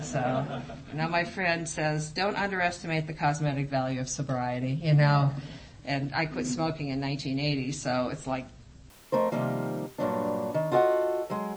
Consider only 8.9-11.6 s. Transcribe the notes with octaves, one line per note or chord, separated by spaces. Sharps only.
F2 A3 A#4 C5
C3 D#3 F3 G3 A#3
G2 A#2 F#3 D4
D#3
F4 F#4 A4 D#5 F5 F#5
F#3 G#3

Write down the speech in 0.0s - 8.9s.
So, you know, my friend says, don't underestimate the cosmetic value of sobriety. You know and I quit smoking in 1980, so it's like,